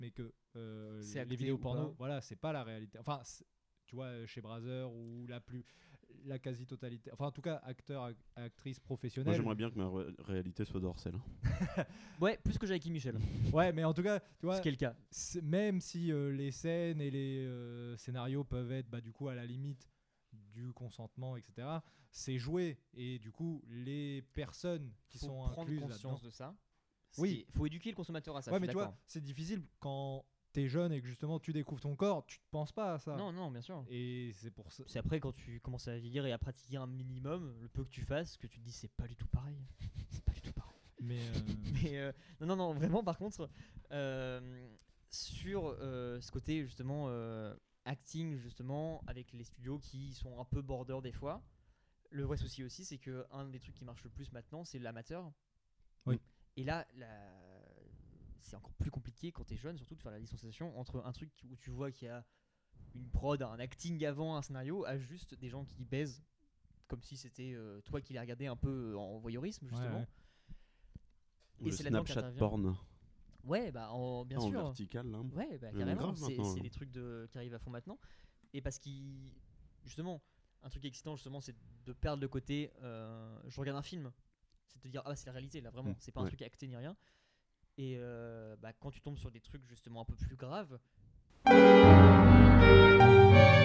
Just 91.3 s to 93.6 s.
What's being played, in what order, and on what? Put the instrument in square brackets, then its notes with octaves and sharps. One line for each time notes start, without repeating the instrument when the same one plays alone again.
[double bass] G3 C#4 [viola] A#3 G#4 [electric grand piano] B4 G5
[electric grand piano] A#1 D#4 [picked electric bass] F#2
[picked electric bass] F#1 [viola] B3
[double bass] G2 [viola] G3 A#4
[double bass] G2 [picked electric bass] A#2 [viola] G4 [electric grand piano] G5
[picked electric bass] A#2 D#3 [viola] C#5 D5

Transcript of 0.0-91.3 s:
mais que euh, C'est les acté vidéos ou porno, pas. voilà, c'est pas la réalité. Enfin, c'est- tu vois, chez Brazzer ou la plus, la quasi-totalité, enfin en tout cas, acteurs, ac- actrices Moi, j'aimerais bien que ma ré- réalité soit d'Orcel. hein. Ouais, plus que Jackie Michel. ouais, mais en tout cas, tu vois, Ce qui est le cas. même si euh, les scènes et les euh, scénarios peuvent être, bah, du coup, à la limite du consentement, etc. C'est joué et du coup, les personnes qui faut sont prendre incluses là-dedans. conscience de ça. Oui. Il faut éduquer le consommateur à ça. ouais, mais tu vois, c'est difficile quand t'es jeune et que justement tu découvres ton corps, tu te penses pas à ça. Non, non, bien sûr. Et c'est pour ça. C'est après quand tu commences à vieillir et à pratiquer un minimum, le peu que tu fasses, que tu te dis c'est pas du tout pareil. c'est pas du tout pareil. Mais euh, Mais euh, non, non, non, vraiment, par contre, euh, sur euh, ce côté justement euh, acting, justement, avec les studios qui sont un peu border des fois, le vrai souci aussi, c'est que un des trucs qui marche le plus maintenant, c'est l'amateur. Oui. Et là, la- c'est encore plus compliqué quand t'es jeune, surtout de faire la distanciation entre un truc où tu vois qu'il y a une prod, un acting avant un scénario, à juste des gens qui baisent, comme si c'était euh, toi qui les regardais un peu en voyeurisme, justement. ouais. Et c'est Snapchat porn. Ouais, bah en, bien en sûr. vertical, là. Ouais, bah, carrément. grave C'est hein. des trucs de, qui arrivent à fond maintenant. Et parce qu'il. Justement, un truc excitant, justement, c'est de perdre le côté. euh, je regarde un film. C'est de te dire, ah, bah, c'est la réalité, là, vraiment. Mm, c'est pas un ouais. truc acté ni rien. Et euh, bah, quand tu tombes sur des trucs, justement, un peu plus graves,